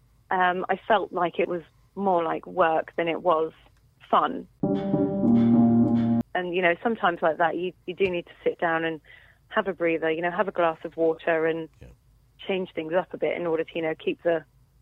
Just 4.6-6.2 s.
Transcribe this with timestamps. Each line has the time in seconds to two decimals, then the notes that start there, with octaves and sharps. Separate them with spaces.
4.63 G3
4.93 G3
5.23 A#2
5.53 A#2
5.83 A#2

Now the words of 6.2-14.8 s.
And you know, sometimes like that, you you do need to sit down and have a breather. You know, have a glass of water and change things up a bit in order to you know keep the